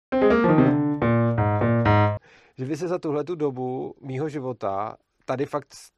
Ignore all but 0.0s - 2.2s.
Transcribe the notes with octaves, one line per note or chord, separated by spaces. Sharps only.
C4
G#3
A#3
F3
D#3
C3
D3
A#2
G#2
A#2
G#2